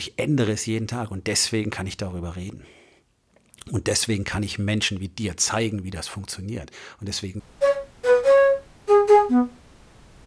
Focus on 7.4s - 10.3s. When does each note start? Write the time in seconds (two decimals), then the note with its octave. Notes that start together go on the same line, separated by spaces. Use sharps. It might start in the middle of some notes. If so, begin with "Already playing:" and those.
7.62 C#5
8.04 B4
8.25 C#5
8.88 G#4
9.08 G#4
9.29 B3